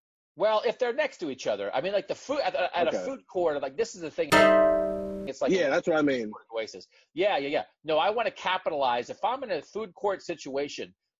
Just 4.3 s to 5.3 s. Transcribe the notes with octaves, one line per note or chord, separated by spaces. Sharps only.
G3 D#4 C5 E5 C6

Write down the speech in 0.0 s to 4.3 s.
Well, if they're next to each other, I mean, like the food at, at okay. a food court, like this is the thing.